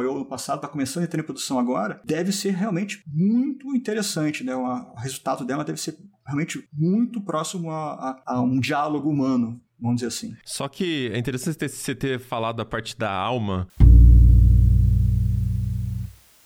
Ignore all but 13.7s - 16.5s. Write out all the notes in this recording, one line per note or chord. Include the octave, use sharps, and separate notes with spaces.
A#1 F#2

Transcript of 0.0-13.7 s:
I.O. no passado, está começando a entrar em produção agora, deve ser realmente muito interessante, né? O resultado dela deve ser realmente muito próximo a, a, a um diálogo humano vamos dizer assim. Só que é interessante ter, você ter falado a parte da alma,